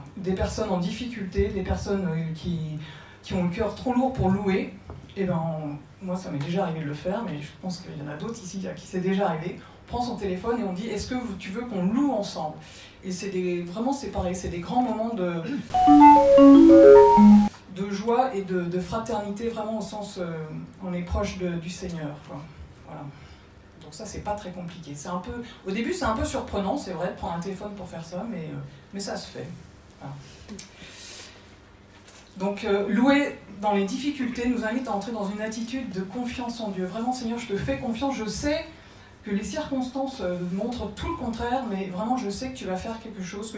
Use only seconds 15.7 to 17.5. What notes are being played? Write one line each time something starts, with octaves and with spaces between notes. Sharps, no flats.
F#5
D4
A5
C#5
C#4
E4
C#5
G#4
A#5
G#3
G#5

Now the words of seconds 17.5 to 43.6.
de joie et de, fraternité, vraiment au sens euh, on est proche du Seigneur. Voilà. Donc ça, c'est pas très compliqué. C'est un peu, au début, c'est un peu surprenant, c'est vrai, de prendre un téléphone pour faire ça, mais, euh, mais ça se fait. Donc euh, louer dans les difficultés nous invite à entrer dans une attitude de confiance en Dieu. Vraiment, Seigneur, je te fais confiance. Je sais que les circonstances montrent tout le contraire, mais vraiment, je sais que tu vas faire quelque chose, que